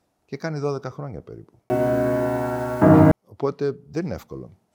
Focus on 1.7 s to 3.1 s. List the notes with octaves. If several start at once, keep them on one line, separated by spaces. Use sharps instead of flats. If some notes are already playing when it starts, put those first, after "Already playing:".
Already playing: C#2 B2 F#4
G#1 F#2 D#3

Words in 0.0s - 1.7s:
και κάνει 12 χρόνια περίπου.